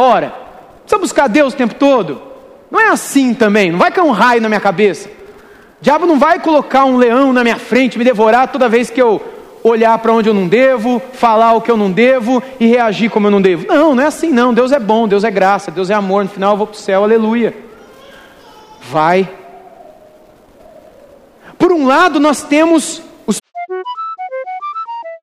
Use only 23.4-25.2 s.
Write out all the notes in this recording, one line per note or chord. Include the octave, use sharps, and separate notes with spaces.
F5
F#4
B5
E6
F#5
C5
F#5
D6
E6
A#5
E5